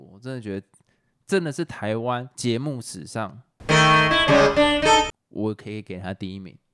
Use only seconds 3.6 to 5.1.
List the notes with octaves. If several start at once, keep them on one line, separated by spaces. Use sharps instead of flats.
D#3 A3 A#4
E4
C#3 G3 G#3
D4
D#4 A4